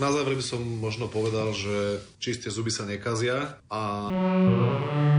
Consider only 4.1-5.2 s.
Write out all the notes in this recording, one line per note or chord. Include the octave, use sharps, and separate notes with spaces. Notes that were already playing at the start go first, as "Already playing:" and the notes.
Already playing: F#3
A#2
B2
C#3
D3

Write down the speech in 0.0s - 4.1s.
na záver by som možno povedal, že čisté zuby sa nekazia a